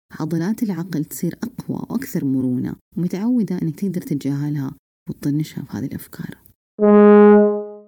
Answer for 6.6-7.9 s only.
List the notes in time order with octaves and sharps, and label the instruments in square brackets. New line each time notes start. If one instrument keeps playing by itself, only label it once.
[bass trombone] G#3